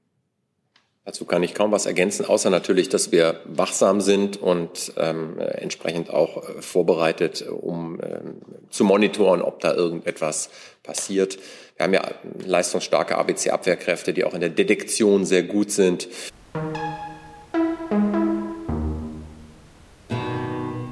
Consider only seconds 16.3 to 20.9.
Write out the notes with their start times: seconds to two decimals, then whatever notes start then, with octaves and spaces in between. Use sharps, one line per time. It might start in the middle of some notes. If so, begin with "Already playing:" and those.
16.55 D#3
16.75 G#5
17.54 E4
17.91 G#3
18.14 E4
18.69 D#2
20.10 G2 B2 D#3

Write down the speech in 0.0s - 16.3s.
Dazu kann ich kaum was ergänzen, außer natürlich, dass wir wachsam sind und ähm, entsprechend auch äh, vorbereitet, um ähm, zu monitoren, ob da irgendetwas passiert. Wir haben ja leistungsstarke ABC-Abwehrkräfte, die auch in der Detektion sehr gut sind.